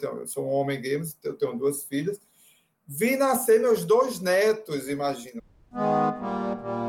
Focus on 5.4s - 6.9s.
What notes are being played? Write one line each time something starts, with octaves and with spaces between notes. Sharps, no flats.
D#3 G#3 B3
A#2 G3 A#3
A#2 G3 A#3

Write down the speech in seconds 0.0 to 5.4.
tenho, eu sou um homem gay, eu tenho duas filhas. Vi nascer meus dois netos, imagina,